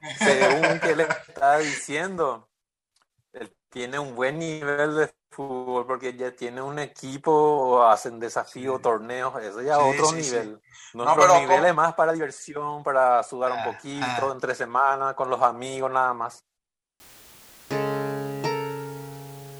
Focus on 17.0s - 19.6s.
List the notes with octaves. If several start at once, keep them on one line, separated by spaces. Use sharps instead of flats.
C#3 G#3 A4
A4 A#4 A#5